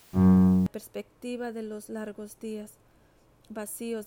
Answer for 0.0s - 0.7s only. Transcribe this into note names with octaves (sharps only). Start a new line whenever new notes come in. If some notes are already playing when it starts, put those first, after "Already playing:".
F#2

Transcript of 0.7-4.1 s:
perspectiva de los largos días vacíos